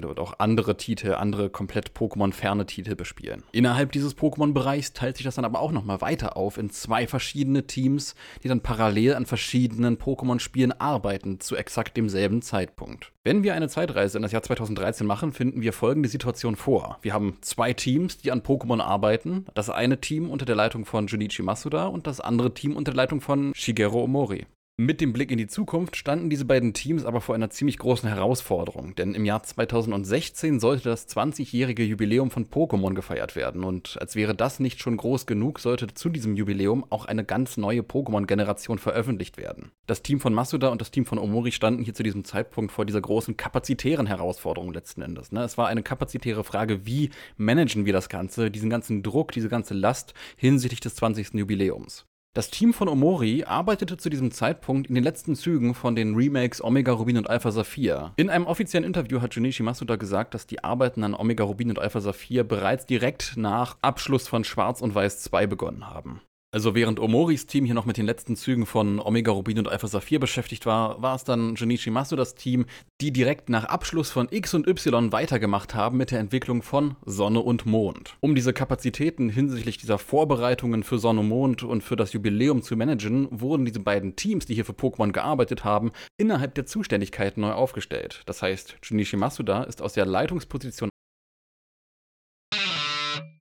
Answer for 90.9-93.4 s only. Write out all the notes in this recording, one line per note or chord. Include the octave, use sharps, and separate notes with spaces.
G#3
G3
F#3
E3
D3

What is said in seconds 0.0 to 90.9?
und auch andere Titel, andere komplett Pokémon-ferne Titel bespielen. Innerhalb dieses Pokémon-Bereichs teilt sich das dann aber auch nochmal weiter auf in zwei verschiedene Teams, die dann parallel an verschiedenen Pokémon-Spielen arbeiten, zu exakt demselben Zeitpunkt. Wenn wir eine Zeitreise in das Jahr 2013 machen, finden wir folgende Situation vor. Wir haben zwei Teams, die an Pokémon arbeiten. Das eine Team unter der Leitung von Junichi Masuda und das andere Team unter der Leitung von Shigeru Omori. Mit dem Blick in die Zukunft standen diese beiden Teams aber vor einer ziemlich großen Herausforderung, denn im Jahr 2016 sollte das 20-jährige Jubiläum von Pokémon gefeiert werden und als wäre das nicht schon groß genug, sollte zu diesem Jubiläum auch eine ganz neue Pokémon-Generation veröffentlicht werden. Das Team von Masuda und das Team von Omori standen hier zu diesem Zeitpunkt vor dieser großen kapazitären Herausforderung letzten Endes. Ne? Es war eine kapazitäre Frage, wie managen wir das Ganze, diesen ganzen Druck, diese ganze Last hinsichtlich des 20. Jubiläums. Das Team von Omori arbeitete zu diesem Zeitpunkt in den letzten Zügen von den Remakes Omega Rubin und Alpha Saphir. In einem offiziellen Interview hat Junichi Masuda gesagt, dass die Arbeiten an Omega Rubin und Alpha Saphir bereits direkt nach Abschluss von Schwarz und Weiß 2 begonnen haben. Also während Omoris Team hier noch mit den letzten Zügen von Omega Rubin und Alpha Saphir beschäftigt war, war es dann Junichi Masu das Team, die direkt nach Abschluss von X und Y weitergemacht haben mit der Entwicklung von Sonne und Mond. Um diese Kapazitäten hinsichtlich dieser Vorbereitungen für Sonne und Mond und für das Jubiläum zu managen, wurden diese beiden Teams, die hier für Pokémon gearbeitet haben, innerhalb der Zuständigkeiten neu aufgestellt. Das heißt, Junichi Masuda ist aus der Leitungsposition